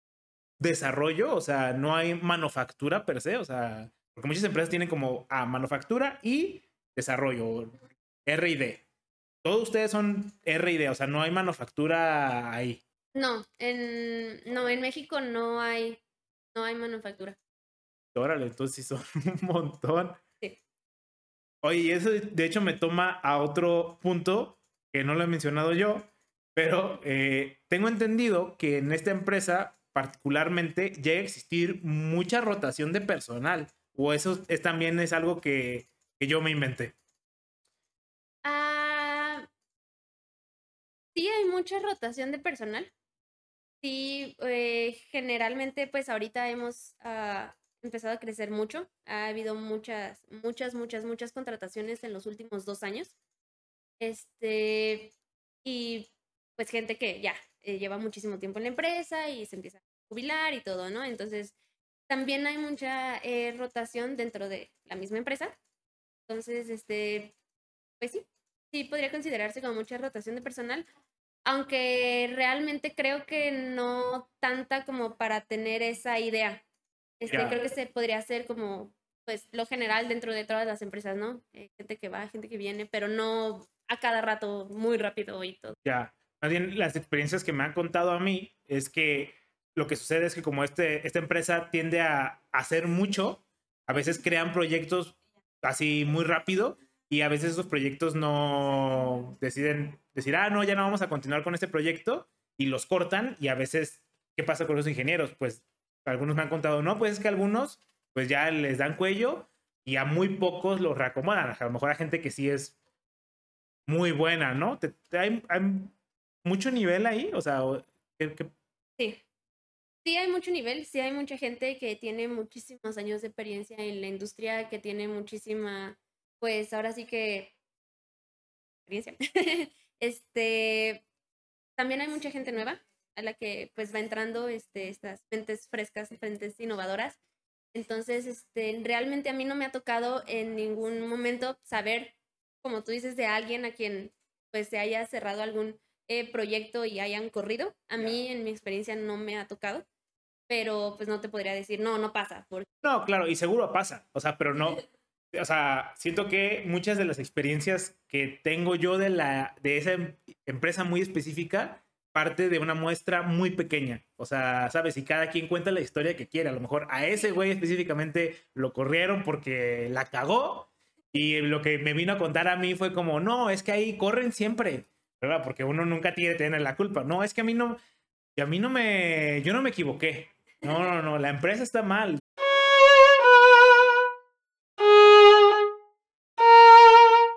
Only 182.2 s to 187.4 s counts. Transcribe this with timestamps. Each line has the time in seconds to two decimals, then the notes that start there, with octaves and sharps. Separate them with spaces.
182.42 C#5
183.22 B4
184.82 G#4
186.43 A#4